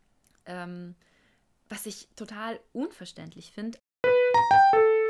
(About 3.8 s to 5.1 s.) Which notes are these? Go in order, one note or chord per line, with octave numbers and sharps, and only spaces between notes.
B4
A#5
G5
A4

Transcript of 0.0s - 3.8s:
Ähm, was ich total unverständlich finde.